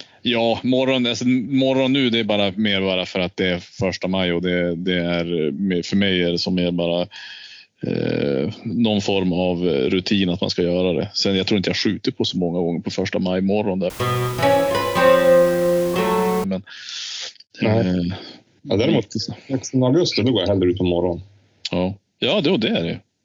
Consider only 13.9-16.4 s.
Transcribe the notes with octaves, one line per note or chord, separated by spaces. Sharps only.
B2
E3 C#4
F4 B4
F3 C4 C#5
F#3 A3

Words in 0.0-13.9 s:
Ja, morgon, alltså, morgon nu det är bara mer bara för att det är första maj och det, det är för mig är det som mer bara eh, någon form av rutin att man ska göra det. Sen jag tror inte jag skjuter på så många gånger på första maj morgon där